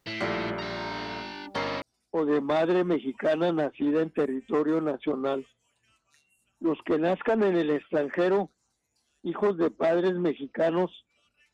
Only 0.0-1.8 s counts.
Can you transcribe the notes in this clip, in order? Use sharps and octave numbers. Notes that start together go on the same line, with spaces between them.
A2
A#1 G3 F4 A4
D4 A#5
G1 C#4 D#4 E4 A#4 C7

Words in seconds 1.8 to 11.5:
o de madre mexicana nacida en territorio nacional. Los que nazcan en el extranjero, hijos de padres mexicanos